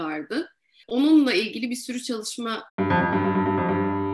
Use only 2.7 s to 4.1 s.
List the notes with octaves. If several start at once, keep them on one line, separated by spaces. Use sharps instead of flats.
G2
F2
F2
G2
G2
G2
G2
F2
G2